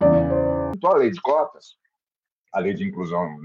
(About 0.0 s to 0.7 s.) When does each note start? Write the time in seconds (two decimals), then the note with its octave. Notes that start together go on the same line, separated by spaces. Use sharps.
0.01 E2 C#3 E3 D5
0.30 C5